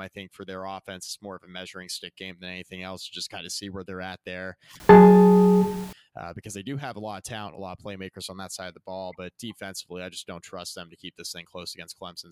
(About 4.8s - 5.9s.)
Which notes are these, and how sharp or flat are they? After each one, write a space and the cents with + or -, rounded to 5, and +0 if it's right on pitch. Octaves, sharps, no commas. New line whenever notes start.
F#3 +0 G#4 +0 A5 +0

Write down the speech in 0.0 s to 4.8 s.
I think for their offense, it's more of a measuring stick game than anything else just kind of see where they're at there